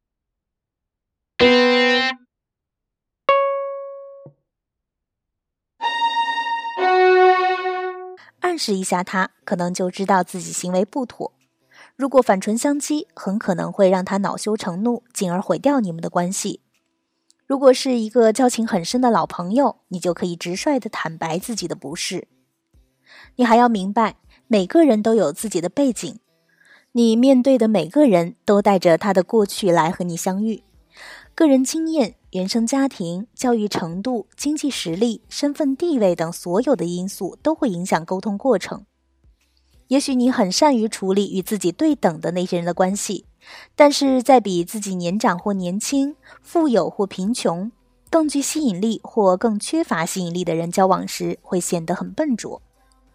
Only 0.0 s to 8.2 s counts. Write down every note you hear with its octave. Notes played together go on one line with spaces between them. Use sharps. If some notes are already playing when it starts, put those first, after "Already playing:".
B3 C4
C#5
A#5
F#4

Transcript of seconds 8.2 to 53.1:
暗示一下他，可能就知道自己行为不妥。如果反唇相讥，很可能会让他恼羞成怒，进而毁掉你们的关系。如果是一个交情很深的老朋友，你就可以直率的坦白自己的不是。你还要明白，每个人都有自己的背景，你面对的每个人都带着他的过去来和你相遇。个人经验、原生家庭、教育程度、经济实力、身份地位等所有的因素都会影响沟通过程。也许你很善于处理与自己对等的那些人的关系，但是在比自己年长或年轻、富有或贫穷、更具吸引力或更缺乏吸引力的人交往时，会显得很笨拙。